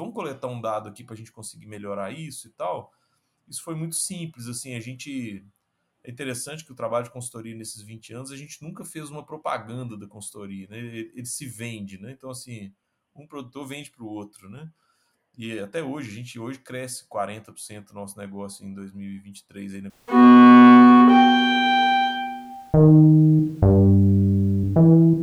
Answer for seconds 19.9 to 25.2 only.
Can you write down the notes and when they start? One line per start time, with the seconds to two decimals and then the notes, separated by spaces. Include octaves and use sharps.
20.10 B3 F#4
21.10 G5
22.74 D#3
23.62 G2
24.76 E3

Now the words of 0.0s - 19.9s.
Vamos coletar um dado aqui para a gente conseguir melhorar isso e tal. Isso foi muito simples, assim, a gente é interessante que o trabalho de consultoria nesses 20 anos, a gente nunca fez uma propaganda da consultoria, né? Ele, ele se vende, né? Então, assim, um produtor vende para o outro, né? E até hoje, a gente hoje cresce 40% do nosso negócio em 2023 aí na